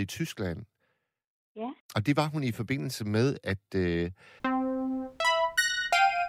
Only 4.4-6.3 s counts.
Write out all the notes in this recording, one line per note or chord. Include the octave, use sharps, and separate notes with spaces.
C4
E5 B5
F#6 A#6
F5 G5 D#7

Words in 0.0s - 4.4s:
i Tyskland. Ja. Og det var hun i forbindelse med, at øh,